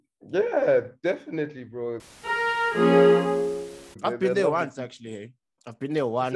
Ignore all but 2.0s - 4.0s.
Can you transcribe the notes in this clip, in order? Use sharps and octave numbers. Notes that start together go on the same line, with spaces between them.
A#4
F3 A#3 C#4 G#4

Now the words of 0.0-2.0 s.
yeah, definitely, bro.